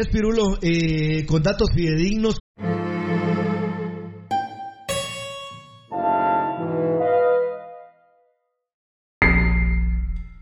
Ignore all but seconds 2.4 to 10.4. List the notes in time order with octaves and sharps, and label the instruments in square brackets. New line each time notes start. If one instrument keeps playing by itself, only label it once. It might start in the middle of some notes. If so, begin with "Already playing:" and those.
[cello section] G#2 F3 G#3 A4
[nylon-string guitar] G5
[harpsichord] C#5
[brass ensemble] F#1 D#2 A2 E4 F5 A5
G#2 B2 E3
B4 D#5 F5
[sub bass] D#1 [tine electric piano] A#1 [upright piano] C7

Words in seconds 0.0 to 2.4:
es, Pirulo, eh, con datos fidedignos,